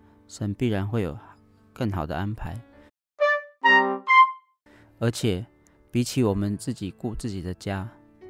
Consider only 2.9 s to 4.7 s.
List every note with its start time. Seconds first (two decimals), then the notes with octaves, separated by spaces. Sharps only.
3.21 D5
3.64 G3 C4 G4 A#5
4.08 C6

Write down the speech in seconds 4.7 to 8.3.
而且比起我们自己顾自己的家，